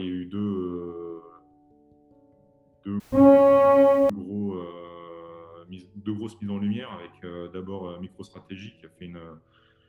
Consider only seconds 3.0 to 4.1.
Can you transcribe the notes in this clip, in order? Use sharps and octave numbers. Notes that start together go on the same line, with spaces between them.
C#4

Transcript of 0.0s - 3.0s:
il y a eu deux, deux,